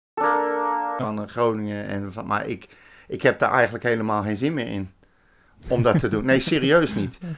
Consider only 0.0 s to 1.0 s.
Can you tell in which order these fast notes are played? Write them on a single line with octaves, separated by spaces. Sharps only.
A4 D4 A#3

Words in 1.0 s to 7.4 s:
van eh, Groningen. En van, maar ik, ik heb daar eigenlijk helemaal geen zin meer in om dat te doen. Nee, serieus niet.